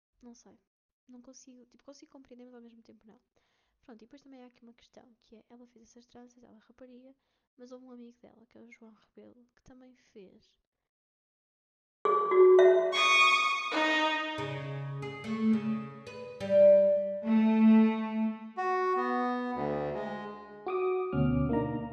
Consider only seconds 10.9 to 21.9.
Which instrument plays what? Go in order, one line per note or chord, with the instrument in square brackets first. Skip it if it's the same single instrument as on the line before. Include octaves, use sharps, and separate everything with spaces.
[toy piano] G#4
F#4
E5
[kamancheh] C#6 D#6
D#4
[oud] C#3
G#4
A3
C#3
B4
G3
[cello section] A3
[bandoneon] F#4
B3
D2
G#3
[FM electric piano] F#4 D6 D#6
D2 B2 C#4 D6 F6
A#3 D4 D#4 A#5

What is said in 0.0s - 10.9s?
não sei. Não consigo, tipo, consigo compreender, mas ao mesmo tempo não. Pronto, e depois também há aqui uma questão, que é, ela fez essas tranças, ela é rapariga, mas houve um amigo dela, que é o João Rebelo, que também fez